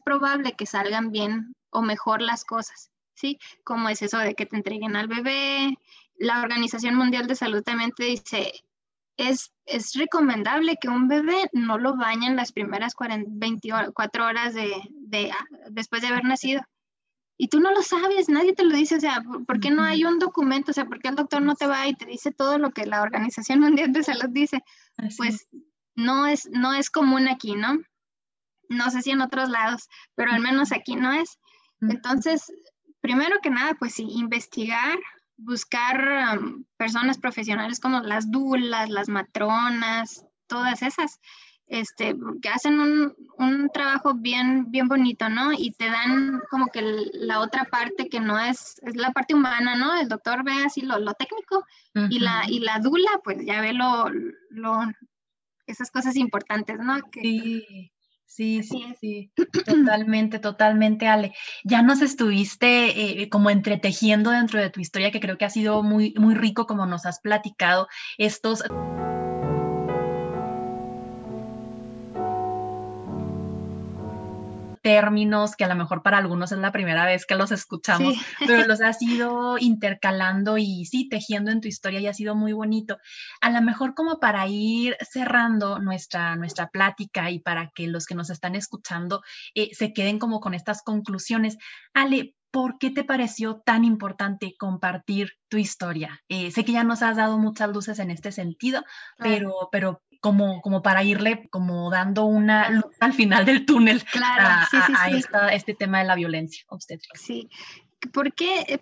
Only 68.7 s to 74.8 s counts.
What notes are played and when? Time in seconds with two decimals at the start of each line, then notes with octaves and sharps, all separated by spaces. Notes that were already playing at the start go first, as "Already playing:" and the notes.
Already playing: E2 B2 F#3 A3 G#4 B4
68.97 F#4 A4
69.42 E2 D3 F#3 A3 F#4 A4
69.88 G#4 B4
70.33 B2 A3 F#4 A4
71.24 B2 A3
72.14 G#2 G#3 F#4 A4
73.05 F#2 D3 A3
73.96 G#2 F#3 A3